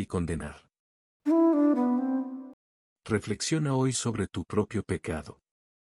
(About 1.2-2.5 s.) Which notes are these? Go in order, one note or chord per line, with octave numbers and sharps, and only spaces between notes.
D4
E4
D4
B3
C4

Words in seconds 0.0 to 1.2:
y condenar.